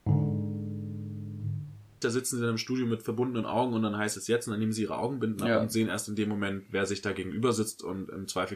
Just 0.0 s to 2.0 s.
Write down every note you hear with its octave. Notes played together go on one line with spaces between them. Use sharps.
G#2 D3